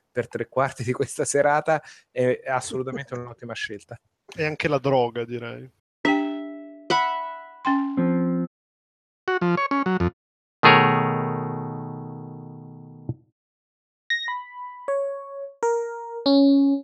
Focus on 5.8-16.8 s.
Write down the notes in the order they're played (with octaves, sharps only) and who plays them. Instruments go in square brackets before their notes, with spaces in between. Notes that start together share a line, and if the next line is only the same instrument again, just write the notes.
[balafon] D4 G4 G5 [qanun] E5
[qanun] E5 F#5 B5
[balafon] C#4 G5 C6
[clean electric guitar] F3 C4
[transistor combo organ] F#4
F3
C#5
C#4
F#3
F2
[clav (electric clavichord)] B2 D#3 A3 G#4 A#4 C#5
[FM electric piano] A#6
B5
C#5
A#4
C#4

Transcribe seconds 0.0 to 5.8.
per tre quarti di questa serata, è assolutamente un'ottima scelta. E anche la droga, direi.